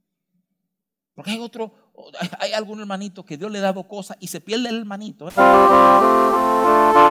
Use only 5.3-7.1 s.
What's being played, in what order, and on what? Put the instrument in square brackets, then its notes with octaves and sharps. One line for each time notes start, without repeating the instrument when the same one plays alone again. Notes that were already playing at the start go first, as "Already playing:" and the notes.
[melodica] G3 C4 F4 F5
G4
G3 C4 F4
A3 C4 F4
A3 C4 F4 A4
A3 D4 F4
D4 F4